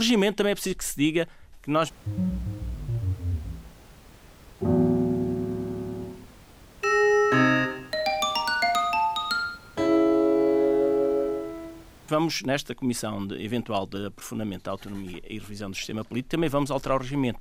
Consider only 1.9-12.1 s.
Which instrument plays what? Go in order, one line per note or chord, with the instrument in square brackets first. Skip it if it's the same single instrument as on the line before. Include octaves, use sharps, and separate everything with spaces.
[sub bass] G#2
F#3
A#1
G#2
A#1
G1
A#2
F#2
F2
D#2
A1
[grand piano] D1 E2
[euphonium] G#4 [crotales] E6 A#6 E7
[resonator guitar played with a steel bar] C3 [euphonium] D#4 [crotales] D#6 G#6
[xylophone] D#5
G5
D6
A#5
F#6
F5
D#6
A5
D#6
F6
[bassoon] C#3 [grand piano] E4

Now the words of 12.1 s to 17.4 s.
vamos, nesta comissão de, eventual de aprofundamento da autonomia e revisão do sistema político, também vamos alterar o regimento,